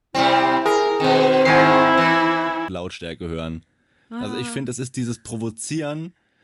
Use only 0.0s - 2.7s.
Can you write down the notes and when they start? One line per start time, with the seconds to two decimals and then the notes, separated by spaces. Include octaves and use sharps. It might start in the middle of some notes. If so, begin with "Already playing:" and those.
0.15 C3 G3 C4 E4
0.66 G#4 A#4
1.00 B2 D#3 C4
1.45 G#2 D#3 E4 G#5 C7
1.97 E3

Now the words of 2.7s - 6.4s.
Lautstärke hören. Also ich finde, das ist dieses Provozieren,